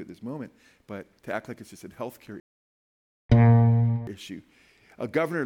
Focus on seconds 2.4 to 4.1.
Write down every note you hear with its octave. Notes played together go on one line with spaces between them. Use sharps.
A#2